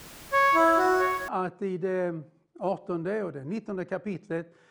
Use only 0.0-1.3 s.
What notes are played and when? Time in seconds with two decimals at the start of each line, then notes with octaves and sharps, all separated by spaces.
0.33 C#5
0.55 E4
0.78 F#4
1.00 C#5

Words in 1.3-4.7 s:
att i det 18 och det 19 kapitlet